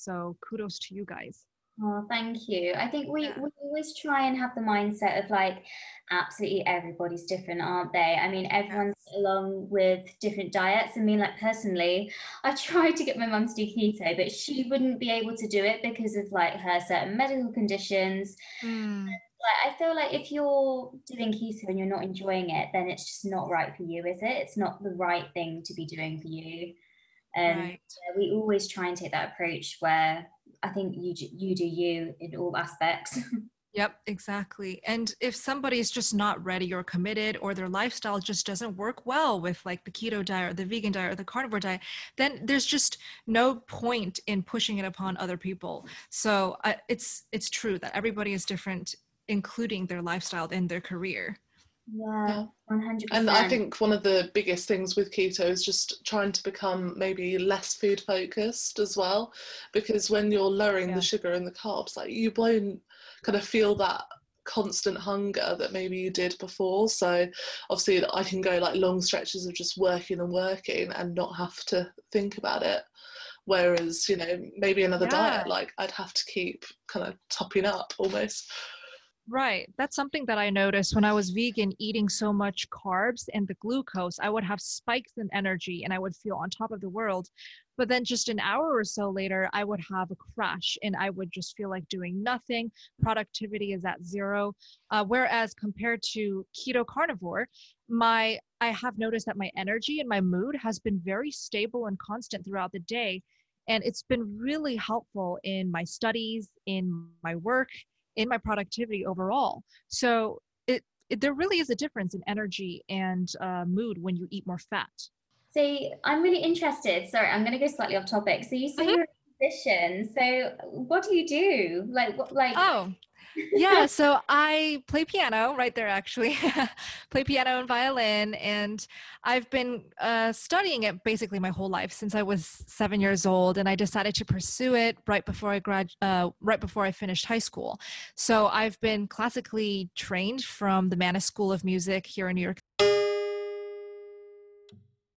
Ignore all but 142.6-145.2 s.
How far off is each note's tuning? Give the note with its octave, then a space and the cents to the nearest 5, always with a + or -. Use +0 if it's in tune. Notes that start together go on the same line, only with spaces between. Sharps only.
G#4 -25 D#5 -45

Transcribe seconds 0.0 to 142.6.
So kudos to you guys. Oh, thank you. I think we, yeah. we always try and have the mindset of like, absolutely everybody's different, aren't they? I mean, everyone's yes. along with different diets. I mean, like personally, I tried to get my mum to do keto, but she wouldn't be able to do it because of like her certain medical conditions. Mm. Like, I feel like if you're doing keto and you're not enjoying it, then it's just not right for you, is it? It's not the right thing to be doing for you. And right. we always try and take that approach where I think you you do you in all aspects. Yep, exactly. And if somebody is just not ready or committed, or their lifestyle just doesn't work well with like the keto diet or the vegan diet or the carnivore diet, then there's just no point in pushing it upon other people. So uh, it's it's true that everybody is different, including their lifestyle and their career. Yeah, 100%. And I think one of the biggest things with keto is just trying to become maybe less food focused as well. Because when you're lowering yeah. the sugar and the carbs, like you won't kind of feel that constant hunger that maybe you did before. So obviously I can go like long stretches of just working and working and not have to think about it. Whereas, you know, maybe another yeah. diet, like I'd have to keep kind of topping up almost. Right. That's something that I noticed when I was vegan, eating so much carbs and the glucose. I would have spikes in energy and I would feel on top of the world. But then just an hour or so later, I would have a crash and I would just feel like doing nothing. Productivity is at zero. Uh, whereas compared to keto carnivore, my I have noticed that my energy and my mood has been very stable and constant throughout the day. And it's been really helpful in my studies, in my work, in my productivity overall. So it, it there really is a difference in energy and uh, mood when you eat more fat. So I'm really interested. Sorry, I'm going to go slightly off topic. So you say mm-hmm. you're musician. So what do you do? Like what? Like oh, yeah, so I play piano right there, actually. play piano and violin, and I've been uh, studying it basically my whole life since I was seven years old, and I decided to pursue it right before I grad, uh, right before I finished high school. So I've been classically trained from the Mannes School of Music here in New York